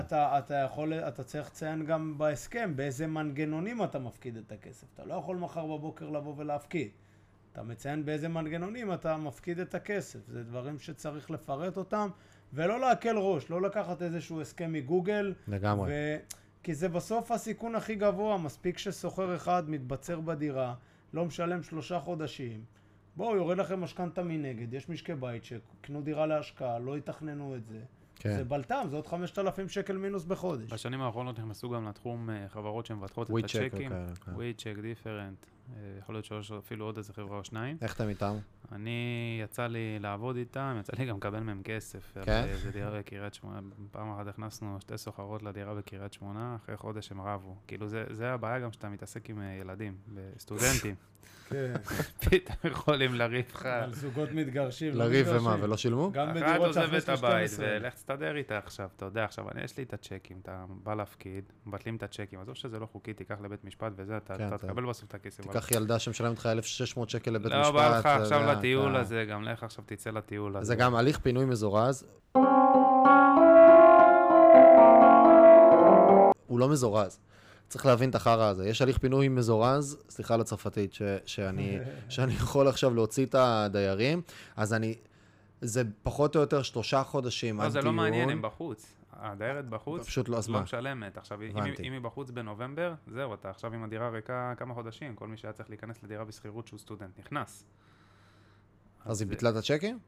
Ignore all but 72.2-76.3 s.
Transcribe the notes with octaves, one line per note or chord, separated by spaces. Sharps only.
C4
C#4
C4
C#4
E4
F4
F4
E4
C4
A#3
C#4
E4
F4
E3
F3
G3
G3